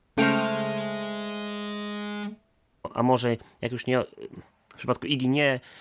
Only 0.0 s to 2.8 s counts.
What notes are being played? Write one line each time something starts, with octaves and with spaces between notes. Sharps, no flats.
C#3 G#3 A3 C5 G5 F6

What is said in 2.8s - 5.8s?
a może jak już nie w przypadku Igi nie